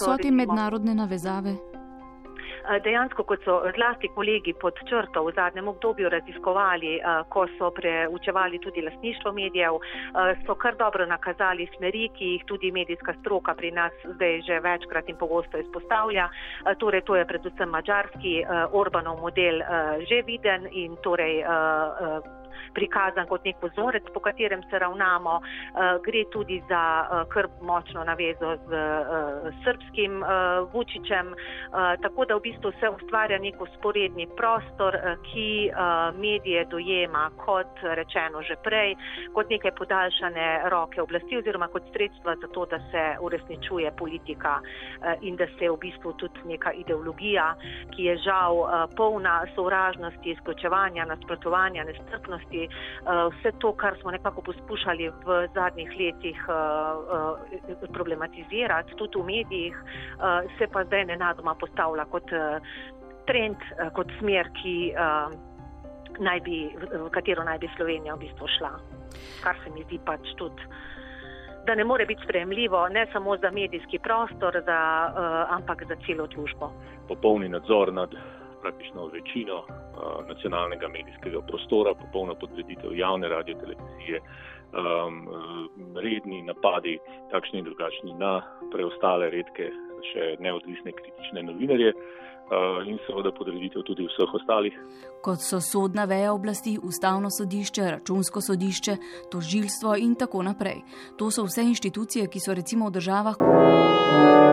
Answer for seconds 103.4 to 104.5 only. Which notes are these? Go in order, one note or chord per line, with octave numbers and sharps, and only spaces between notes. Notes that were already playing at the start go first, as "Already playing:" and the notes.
Already playing: E2 C3 D#3 F#3 A3
G#4
D3 F#3 B3 D4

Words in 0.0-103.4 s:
so te mednarodne navezave? Eh, dejansko, kot so zlasti kolegi pod črto v zadnjem obdobju raziskovali, eh, ko so preučevali tudi lasništvo medijev, eh, so kar dobro nakazali smeri, ki jih tudi medijska stroka pri nas zdaj že večkrat in pogosto izpostavlja. Torej, to je predvsem mačarski Orbanov model že viden in torej prikazan kot nek vzorec, po katerem se ravnamo. Uh, gre tudi za uh, kar močno navezo z uh, srpskim Vučičem, uh, tako da v bistvu se ustvarja nek usporedni prostor, ki medije dojema kot rečeno že prej, kot neke podaljšane roke oblasti oziroma kot sredstva za to, da se uresničuje politika in da se v bistvu tudi neka ideologija, ki je žal polna sovražnosti, izključevanja, nasprotovanja, nestrpnosti, Eh, vse to, kar smo nekako poskušali v zadnjih letih eh, eh, problematizirati, tudi v medijih, se pa zdaj nenadoma postavlja kot trend, kot smer, ki, naj bi, v katero naj bi Slovenija v bistvu šla. Kar se mi zdi pač tudi. Da ne more biti sprejemljivo ne samo za medijski prostor, za, uh, ampak za celo družbo. Popolni nadzor nad praktično večino uh, nacionalnega medijskega prostora, popolna podreditev javne radio televizije, um, redni napadi, takšni in drugačni, na preostale redke še neodvisne kritične novinarje. Eh, in seveda podreditev tudi vseh ostalih. Kot so sodna veja oblasti, ustavno sodišče, računsko sodišče, tožilstvo in tako naprej. To so vse inštitucije, ki so recimo v državah